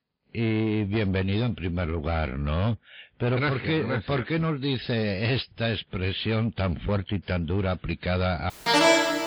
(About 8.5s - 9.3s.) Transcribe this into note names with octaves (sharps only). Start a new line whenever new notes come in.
A#3
D4
E4